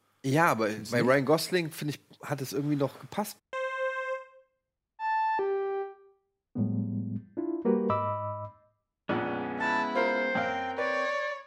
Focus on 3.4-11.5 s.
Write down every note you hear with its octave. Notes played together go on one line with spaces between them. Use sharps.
C5
A5
G4
A2 F3 G3 G#3 B3
D4 E4 F4
G3 A#3 F#4 G4 A#4 B4
G#2 D#5 B5 D6 E6
A#1 F2 G#3 B3 C#4 D4
E4 A5
F4 A#4 C5
F#2 C4 A#4 F5 G5
B4 C#5 D5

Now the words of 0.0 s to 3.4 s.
Ja, aber bei Ryan Gosling, finde ich, hat es irgendwie noch gepasst.